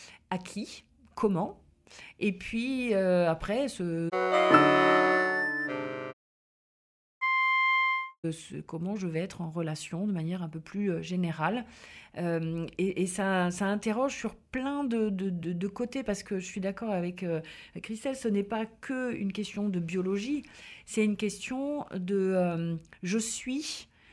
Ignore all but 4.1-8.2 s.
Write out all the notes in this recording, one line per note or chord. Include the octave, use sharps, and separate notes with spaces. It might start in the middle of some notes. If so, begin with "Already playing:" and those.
F#3 B4
E4 D#5 F5
D3 D#4 E6 A6
G#2 C3 D4
C6